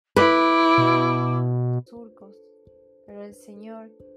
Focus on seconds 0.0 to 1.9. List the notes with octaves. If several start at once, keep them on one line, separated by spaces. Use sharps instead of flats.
E4 B4 D6
B2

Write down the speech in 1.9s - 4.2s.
surcos pero el Señor,